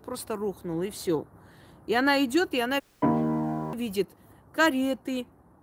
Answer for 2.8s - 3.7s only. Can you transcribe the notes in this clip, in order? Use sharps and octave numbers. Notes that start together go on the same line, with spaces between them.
D#2 D#3 A#3 B5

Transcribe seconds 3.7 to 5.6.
видит кареты,